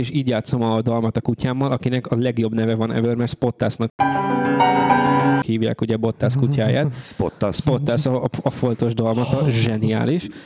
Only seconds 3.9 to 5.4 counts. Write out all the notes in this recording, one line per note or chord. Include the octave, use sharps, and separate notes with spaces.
C#3 G5 B5
G3
B3
C#3
G3 F#5 A#5
E2
B3 G5 B5
C#3
C#3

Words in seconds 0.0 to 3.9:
és így játszom a dalmat a kutyámmal, akinek a legjobb neve van ever, mert Spottasnak